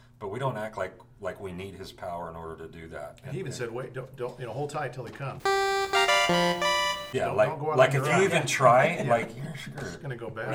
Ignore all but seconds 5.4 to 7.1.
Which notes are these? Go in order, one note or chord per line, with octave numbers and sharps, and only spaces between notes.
G4
G4 F5 A#5
D5 F5 B5
F3 B5
D5 B5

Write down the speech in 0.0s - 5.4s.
but we don't act like like we need His power in order to do that. And he even said, "Wait, don't, don't you know, hold tight till he comes.